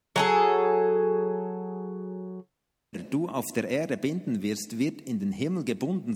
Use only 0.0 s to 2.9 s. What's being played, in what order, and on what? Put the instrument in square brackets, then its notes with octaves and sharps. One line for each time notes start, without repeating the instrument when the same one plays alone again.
[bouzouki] F#3 G#4 A4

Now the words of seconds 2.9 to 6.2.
du auf der Erde binden wirst, wird in den Himmel gebunden